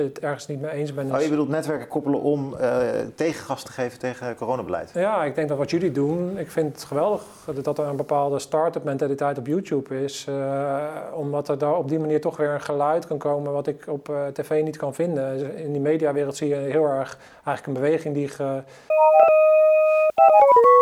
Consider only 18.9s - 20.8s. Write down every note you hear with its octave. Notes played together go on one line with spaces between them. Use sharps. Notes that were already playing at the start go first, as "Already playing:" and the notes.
Already playing: D#5
A#5
G5
E5
D#5
E5 G5
D#5 G#5
C#5
B5
A#4
B4 C#6